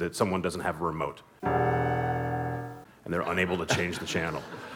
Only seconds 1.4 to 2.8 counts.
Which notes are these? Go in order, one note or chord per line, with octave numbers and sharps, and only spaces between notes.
E1 G3 F#5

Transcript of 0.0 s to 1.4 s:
that someone doesn't have a remote